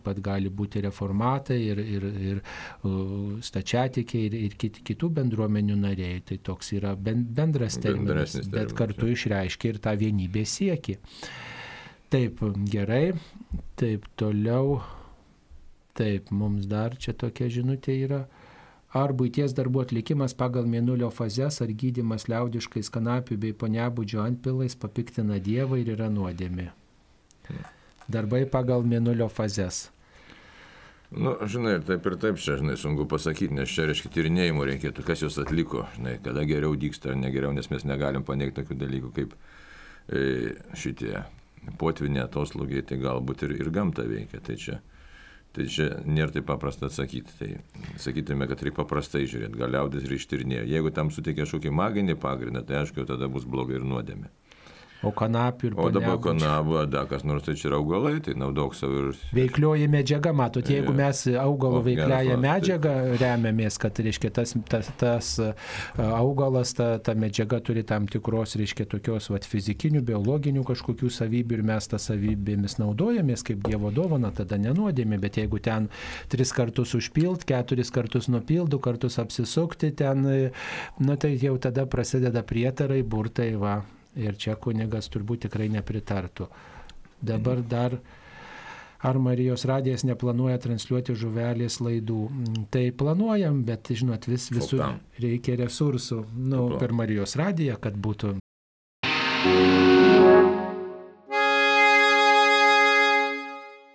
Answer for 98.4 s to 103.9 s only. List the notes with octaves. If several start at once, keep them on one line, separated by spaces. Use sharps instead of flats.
C3 D#3
F#2 F#4
F2 F#3 G#3
C#4 G#4